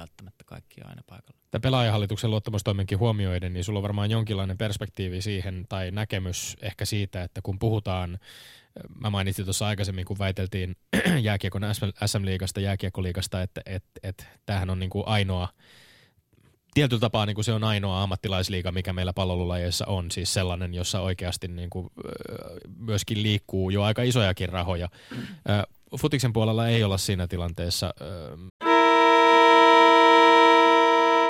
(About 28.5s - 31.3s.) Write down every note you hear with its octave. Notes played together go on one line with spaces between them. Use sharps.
E4 A#4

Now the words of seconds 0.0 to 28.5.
välttämättä kaikki ole aina paikalla. Tämä pelaajahallituksen luottamustoimenkin huomioiden, niin sulla on varmaan jonkinlainen perspektiivi siihen tai näkemys ehkä siitä, että kun puhutaan, mä mainitsin tuossa aikaisemmin, kun väiteltiin jääkiekon SM-liigasta, jääkiekkoliigasta, että, että, että tämähän on niin kuin ainoa– tietyllä tapaa niin kuin se on ainoa ammattilaisliiga, mikä meillä palvelulajeissa on, siis sellainen, jossa oikeasti niin kuin, myöskin liikkuu jo aika isojakin rahoja. Futiksen puolella ei olla siinä tilanteessa